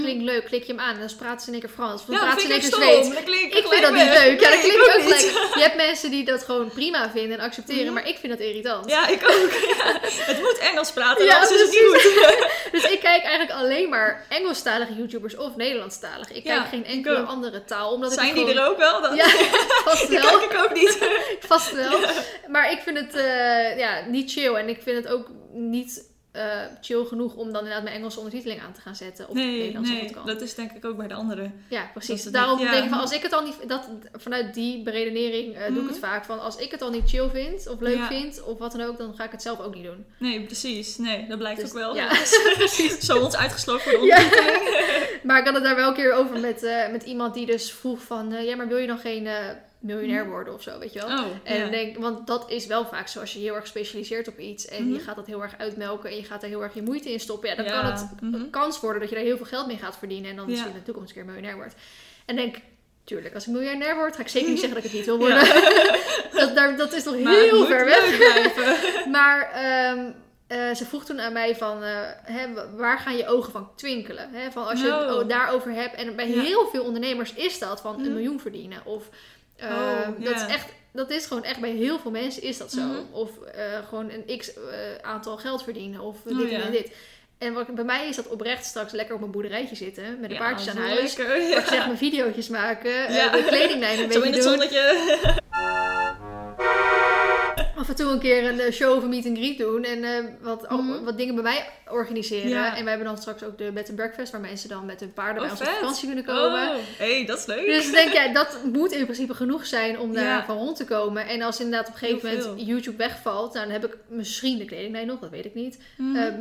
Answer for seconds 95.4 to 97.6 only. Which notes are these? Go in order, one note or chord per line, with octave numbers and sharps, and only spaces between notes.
F#2 A5 F6
G#2
F#4 G4 A#4 B4 D#5 F#5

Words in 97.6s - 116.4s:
Af en toe een keer een eh, show of een meet and greet doen. En eh, wat, Mhm. wat dingen bij mij organiseren. En wij hebben dan straks ook de bed and breakfast. Waar mensen dan met hun paarden bij Oh, ons op vakantie kunnen komen. Oh, hey, dat is leuk. Dus denk, ja, dat moet in principe genoeg zijn om daar van rond te komen. En als inderdaad op een gegeven Heel moment veel. YouTube wegvalt, nou, dan heb ik misschien de kledinglijn nog, dat weet ik niet. Mhm.